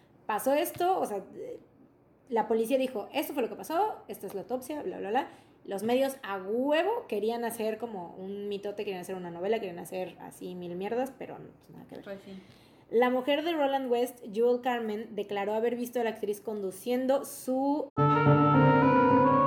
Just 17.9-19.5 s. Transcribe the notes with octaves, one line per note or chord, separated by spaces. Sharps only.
D3 A4
A#4
D3 A4
C4 A#4
C4 B4
C4
C#5